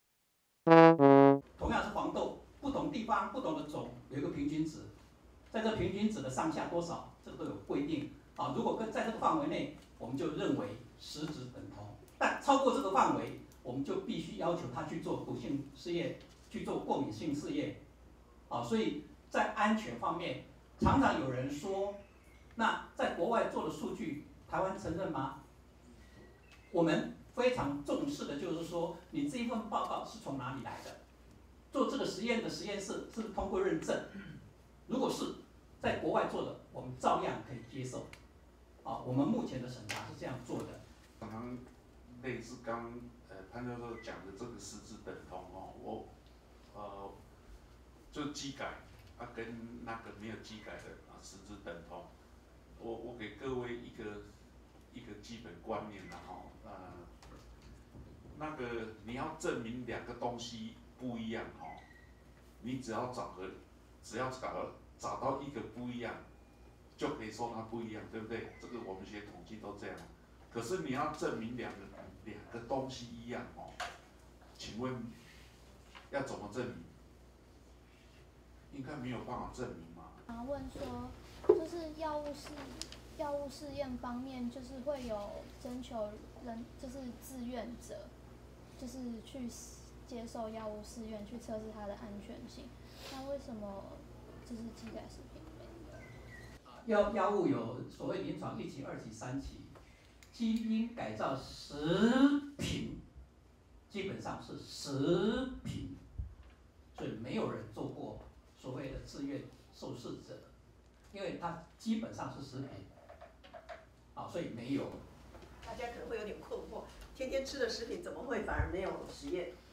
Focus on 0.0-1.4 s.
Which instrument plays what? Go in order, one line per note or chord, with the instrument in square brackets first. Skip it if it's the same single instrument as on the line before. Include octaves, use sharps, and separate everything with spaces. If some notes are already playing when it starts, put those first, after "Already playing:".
[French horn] E3
C#3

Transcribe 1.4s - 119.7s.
同样是黄豆，不同地方不同的种有一个平均值，在这平均值的上下多少，这个都有规定啊。如果跟在这个范围内，我们就认为实质等同；但超过这个范围，我们就必须要求他去做毒性试验，去做过敏性试验啊。所以在安全方面，常常有人说，那在国外做的数据，台湾承认吗？我们非常重视的就是说，你这一份报告是从哪里来的？做这个实验的实验室是不是通过认证？如果是在国外做的，我们照样可以接受。啊，我们目前的审查是这样做的。类似刚呃潘教授讲的这个实质等同哦，我呃就机改啊跟那个没有机改的啊实质等同。我我给各位一个一个基本观念啦哦，呃，那个你要证明两个东西不一样哦，你只要找个只要找到找到一个不一样，就可以说它不一样，对不对？这个我们学统计都这样。可是你要证明两个两个东西一样哦，请问要怎么证明？应该没有办法证明嘛，啊问说，就是药物试药物试验方面，就是会有征求人，就是志愿者，就是去接受药物试验，去测试它的安全性。那为什么就是基改食品没有？药药物有所谓临床一期、二期、三期，基因改造食品基本上是食品，所以没有人做过所谓的自愿受试者，因为它基本上是食品，啊，所以没有。大家可能会有点困惑，天天吃的食品怎么会反而没有实验？